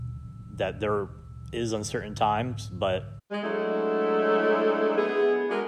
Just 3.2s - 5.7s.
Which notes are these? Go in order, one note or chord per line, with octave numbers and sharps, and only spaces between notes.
G#3
F#3 G#3 A3 D4 E4
B3 G#4
G#3 A3 D4 F#4 A#4